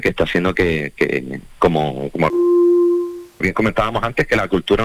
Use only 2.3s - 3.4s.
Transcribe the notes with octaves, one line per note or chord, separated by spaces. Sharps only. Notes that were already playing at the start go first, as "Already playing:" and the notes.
Already playing: F4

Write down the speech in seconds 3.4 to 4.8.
bien comentábamos antes, que la cultura